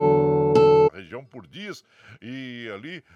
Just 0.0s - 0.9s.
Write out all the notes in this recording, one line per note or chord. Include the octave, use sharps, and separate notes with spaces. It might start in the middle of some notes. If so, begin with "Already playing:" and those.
Already playing: E2 D3 F#3 A4
A4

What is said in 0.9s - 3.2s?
região por dias e ali